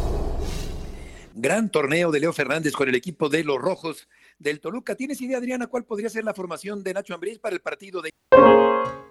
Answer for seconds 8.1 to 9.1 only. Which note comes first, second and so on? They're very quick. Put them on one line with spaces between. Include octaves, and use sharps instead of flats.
C5 C#4 A#3 G#4